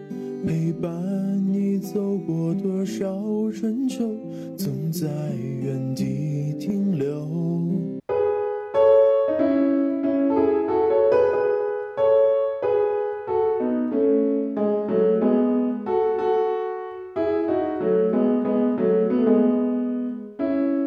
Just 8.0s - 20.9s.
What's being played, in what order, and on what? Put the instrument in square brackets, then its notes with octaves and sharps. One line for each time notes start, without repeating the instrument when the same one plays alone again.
[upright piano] G#4 B4
A4 C#5
D#4
C#4 E4
C#4 E4
A4
E4 G#4
F#4 A4
A4 C#5
G#4 B4
G#4 B4
A4 C#5
G#4 B4
F#4 A4
B3 D#4
A3 C#4
G#3
F#3 A3
G#3 B3
F#4 A4
F#4 A4
E4 G#4
D#4 F#4
F#3 A3
G#3 B3
G#3 B3
F#3 A3
B3
A3
G#3 B3
C#4 E4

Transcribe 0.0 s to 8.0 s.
陪伴你走过多少春秋，总在原地停留。